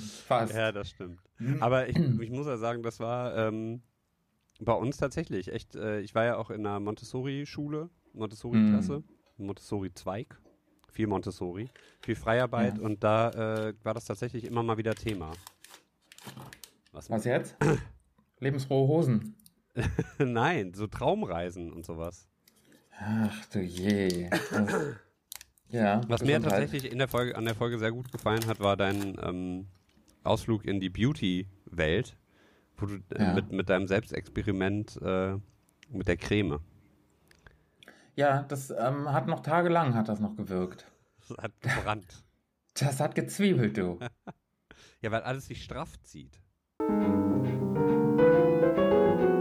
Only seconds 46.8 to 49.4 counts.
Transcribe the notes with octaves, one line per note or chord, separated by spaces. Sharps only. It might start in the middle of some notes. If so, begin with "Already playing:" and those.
Already playing: D#4 A4
G#3
G2
G#3
C3
C3
G3
D3 A#4
A3
D3
E3 B4
F4
F4
E4 C5
G3 C#5
B3 G#4
F3 G#4
C4 F#4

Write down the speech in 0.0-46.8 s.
Fast. Ja, das stimmt. Aber ich, ich muss ja sagen, das war ähm, bei uns tatsächlich echt. Äh, ich war ja auch in einer Montessori-Schule, Montessori-Klasse, Montessori-Zweig, viel Montessori, viel Freiarbeit Ja. und da äh, war das tatsächlich immer mal wieder Thema. Was? Was jetzt? Lebensfrohe Hosen. Nein, so Traumreisen und sowas. Ach du je. Das, ja. Was mir tatsächlich in der Folge, an der Folge sehr gut gefallen hat, war dein ähm, Ausflug in die Beauty-Welt, Ja. mit, mit deinem Selbstexperiment äh, mit der Creme. Ja, das ähm, hat noch tagelang hat das noch gewirkt. Das hat gebrannt. Das hat gezwiebelt, du. ja, weil alles sich straff zieht.